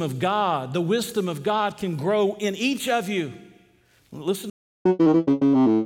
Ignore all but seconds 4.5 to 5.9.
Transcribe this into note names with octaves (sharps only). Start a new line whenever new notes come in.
F#3
E3
D#3
E3
C#3
C#3
C3
A2